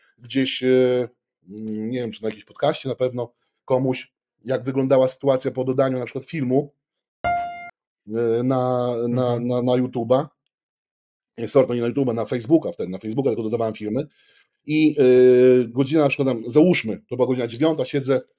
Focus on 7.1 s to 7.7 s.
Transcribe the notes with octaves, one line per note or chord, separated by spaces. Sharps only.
F5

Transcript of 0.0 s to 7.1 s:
gdzieś yy, nie wiem, czy na jakimś podcaście na pewno komuś, jak wyglądała sytuacja po dodaniu na przykład filmu